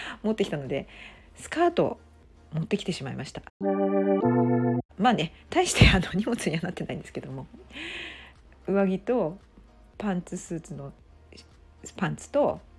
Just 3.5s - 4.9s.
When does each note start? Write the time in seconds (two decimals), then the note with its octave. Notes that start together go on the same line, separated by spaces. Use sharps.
3.61 G3 D4 G4 D5
4.21 B2 B3 F4 A4